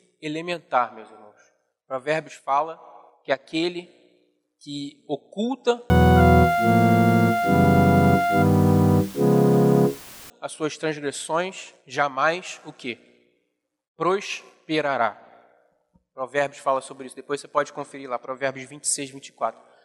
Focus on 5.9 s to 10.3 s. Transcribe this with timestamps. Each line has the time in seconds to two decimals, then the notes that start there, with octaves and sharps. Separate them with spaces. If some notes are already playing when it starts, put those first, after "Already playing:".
Already playing: E2 B2 F#3 B3 F#5
6.17 F5
6.59 A2 F3 A#3
7.45 F#2 C#3 E3 G3 B3
8.31 G2 D#3 G3 B3
9.16 C#3 F3 G#3 B3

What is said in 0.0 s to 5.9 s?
elementar, meus irmãos. Provérbios fala que aquele que oculta